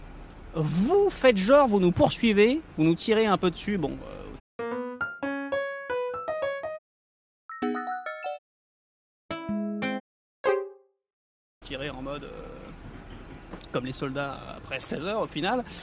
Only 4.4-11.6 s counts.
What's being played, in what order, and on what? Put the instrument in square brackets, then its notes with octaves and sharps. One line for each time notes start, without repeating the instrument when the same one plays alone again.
[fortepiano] A#3
B3
F6
C#4
C#5
B4
E6
D#5
C#5
D#5
[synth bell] E6 A#6
B3 D#4 G#4 F#5
F#5 D#6 E6 F#6 A6 A#6
F#5 E6 F#6
D#5 E6 F6 A6 C#7
D5 F#5 E7
[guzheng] E4 [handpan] E5
[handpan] G#3
[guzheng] C4 G5
[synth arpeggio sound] G4 G#4 C5 C#5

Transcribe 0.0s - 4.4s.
vous faites genre, vous nous poursuivez, vous nous tirez un peu dessus, bon, euh, vous